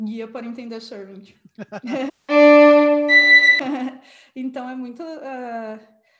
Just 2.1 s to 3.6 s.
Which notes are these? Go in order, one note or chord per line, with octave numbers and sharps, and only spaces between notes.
D4
B6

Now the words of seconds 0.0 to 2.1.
guia para entender Servant.